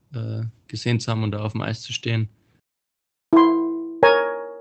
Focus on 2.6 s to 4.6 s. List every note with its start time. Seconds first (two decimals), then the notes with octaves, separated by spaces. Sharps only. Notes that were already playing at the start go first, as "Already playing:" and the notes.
3.33 E4 C6
4.03 A#4 C#5 G#5 A#5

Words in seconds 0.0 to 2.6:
äh, gesehen zu haben und da auf dem Eis zu stehen.